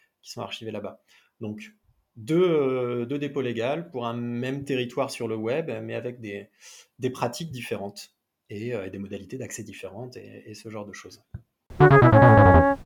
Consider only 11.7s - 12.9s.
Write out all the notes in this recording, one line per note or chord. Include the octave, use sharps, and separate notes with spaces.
D3 F#4
C#3 G#4
B2 E4
A2 C#4
B2
A2
G#2
F#2
E2